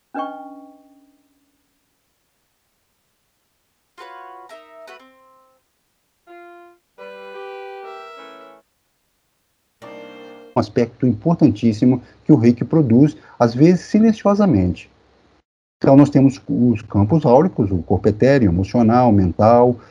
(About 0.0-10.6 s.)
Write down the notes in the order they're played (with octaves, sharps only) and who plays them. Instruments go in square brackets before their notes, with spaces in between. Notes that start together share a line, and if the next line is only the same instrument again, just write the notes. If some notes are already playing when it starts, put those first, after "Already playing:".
[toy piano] C#4 D4 B4 D#5 G5 C#6
[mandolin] F4 F#4 B4 C#5
D#4 A#4 E5 A#5
A3 F#4 B4
C4
[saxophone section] F4
[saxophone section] G3 [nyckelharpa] B4
[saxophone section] G4
[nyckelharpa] A#4 E5
[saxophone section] E3 A3 C#4
[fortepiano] C2 D#4 D5 [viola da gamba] A#3 C5 [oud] D4 [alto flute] A#4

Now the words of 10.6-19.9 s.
aspecto importantíssimo que o reiki produz, às vezes silenciosamente. Então, nós temos os campos áuricos, o corpo etéreo, emocional, mental,